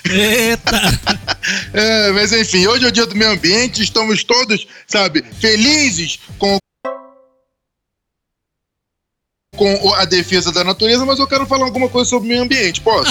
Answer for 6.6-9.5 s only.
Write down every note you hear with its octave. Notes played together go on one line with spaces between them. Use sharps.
C4 C5 C#5 E5 B5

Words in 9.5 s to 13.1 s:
com a defesa da natureza, mas eu quero falar alguma coisa sobre o meio ambiente, posso?